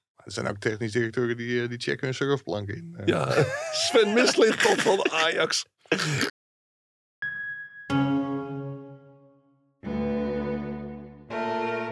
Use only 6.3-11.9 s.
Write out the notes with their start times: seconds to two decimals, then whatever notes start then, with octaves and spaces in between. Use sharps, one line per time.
7.22 G#6
7.90 C#3 C#4
9.82 D2 B3
11.28 A#2 A3 A#4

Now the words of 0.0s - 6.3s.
Er zijn ook technisch directeuren die, eh, die checken hun surfplank in. Eh, Ja, Sven Mislicht tot van Ajax.